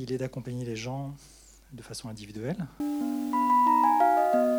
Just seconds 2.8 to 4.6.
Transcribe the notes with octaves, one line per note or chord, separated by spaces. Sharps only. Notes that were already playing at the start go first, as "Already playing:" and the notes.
Already playing: D4
B3
B3 B5
B5
D#4 A#5
G#5
F#4 F5
D#5
B3 D#5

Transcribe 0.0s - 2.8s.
il est d'accompagner les gens de façon individuelle,